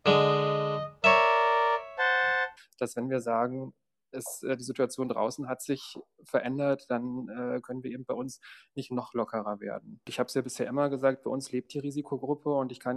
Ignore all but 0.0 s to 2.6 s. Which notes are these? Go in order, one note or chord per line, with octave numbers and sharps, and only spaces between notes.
D3 G#3 D#5
A#4 C#5 D5 E5
C5 F#5 A5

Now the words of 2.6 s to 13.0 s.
dass wenn wir sagen, es, äh, die Situation draußen hat sich verändert, dann äh, können wir eben bei uns nicht noch lockerer werden. Ich habe es ja bisher immer gesagt, bei uns lebt die Risikogruppe und ich kann